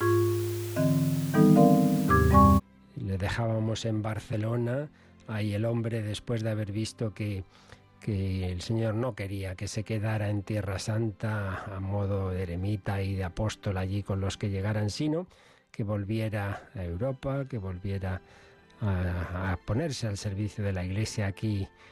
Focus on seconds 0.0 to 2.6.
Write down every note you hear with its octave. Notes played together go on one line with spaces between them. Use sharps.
G#2 F4 C#6 G#6
D3 E3 C4 D#5
D#3 E3 G3 B3 D#4 A4
C4 A#4 D5 F5
D#2 G#2 C3 G4 D6 G#6
F#2 G3 C4 D5 G#5 C#6